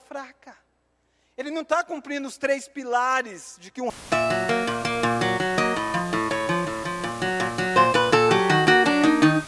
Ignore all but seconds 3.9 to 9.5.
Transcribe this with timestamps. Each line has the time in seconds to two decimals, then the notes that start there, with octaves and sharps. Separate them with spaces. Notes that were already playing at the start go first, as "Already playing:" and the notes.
4.12 A#2 E5
4.30 F#3
4.49 A#3
4.67 A#2
4.85 A#3
5.03 A#2
5.21 F#3
5.40 F#3
5.58 A#3 D#5
5.76 A2
5.94 F3
6.13 A2
6.31 A2 C#5
6.49 F3
6.67 A2
6.85 F3
7.04 A#2
7.22 F#3
7.40 A#2
7.58 F#3
7.76 A#2 C5
7.94 A#2 B4
8.12 A#2 A4
8.31 F#3 G4
8.49 D#3 F#4
8.67 A#3 F#4
8.85 F#3 D4
9.03 A#3 D#4
9.22 D#3 D#4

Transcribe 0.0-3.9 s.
fraca. Ele não está cumprindo os três pilares de que um